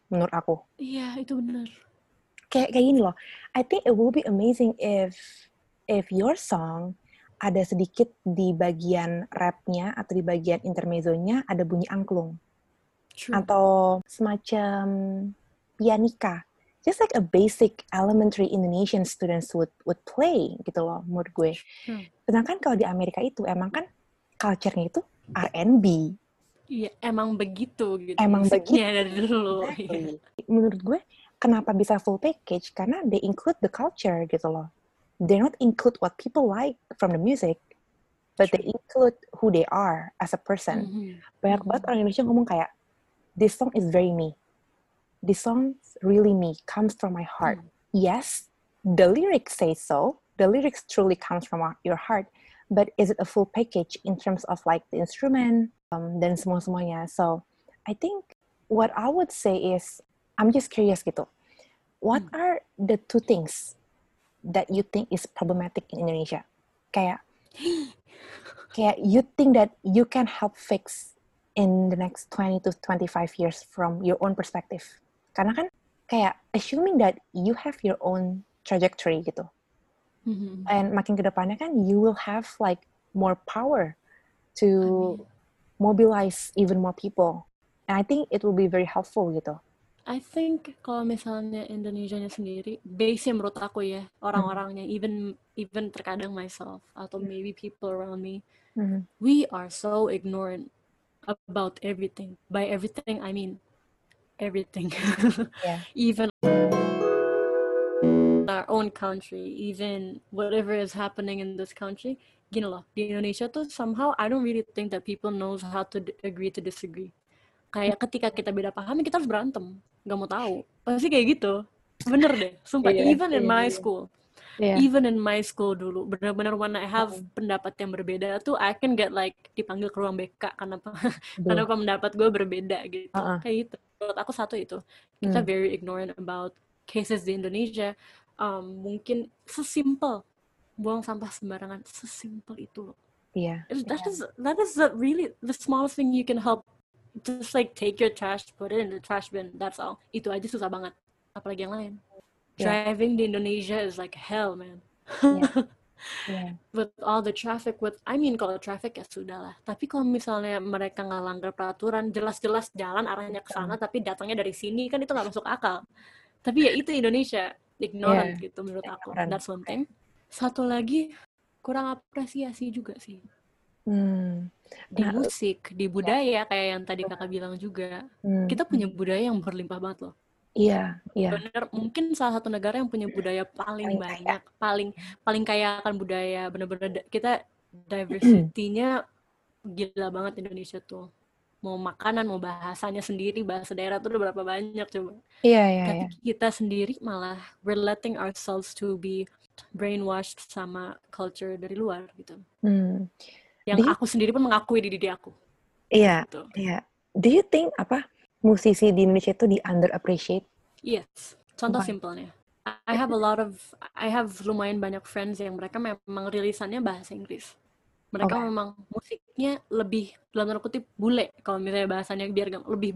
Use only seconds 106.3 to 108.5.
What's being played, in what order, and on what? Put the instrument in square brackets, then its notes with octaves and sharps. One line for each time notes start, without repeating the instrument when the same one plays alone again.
[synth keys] D3 F#3 G#3 [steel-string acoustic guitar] D#4 F4 B4
[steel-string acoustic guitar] E4 F#4 C5
[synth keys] G#4 [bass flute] B4
[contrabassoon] E2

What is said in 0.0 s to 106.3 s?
menurut aku. Iya, itu benar. Kayak kayak gini loh. I think it will be amazing if if your song ada sedikit di bagian rapnya atau di bagian intermezzonya ada bunyi angklung True. atau semacam pianika. Just like a basic elementary Indonesian students would would play gitu loh menurut gue. True. Sedangkan kalau di Amerika itu emang kan culture-nya itu R&B. Iya, emang begitu gitu. Emang musiknya dari dulu. Iya. Exactly. Menurut gue kenapa bisa full package karena they include the culture gitu loh. They not include what people like from the music, but they include who they are as a person. Mhm. Banyak banget orang Indonesia ngomong kayak this song is very me. This song really me, comes from my heart. Yes, the lyrics say so. The lyrics truly comes from your heart. But is it a full package in terms of like the instrument um, dan semua semuanya? So I think what I would say is I'm just curious gitu. What are the two things that you think is problematic in Indonesia? Kayak kayak you think that you can help fix in the next 20 to 25 years from your own perspective. Karena kan kayak assuming that you have your own trajectory gitu. Mhm. And makin ke depannya kan you will have like more power to mobilize even more people. And I think it will be very helpful gitu. I think kalau misalnya Indonesia-nya sendiri, base menurut aku ya, orang-orangnya, even even terkadang myself atau maybe people around me, Mhm. we are so ignorant about everything. By everything, I mean everything. Yeah. even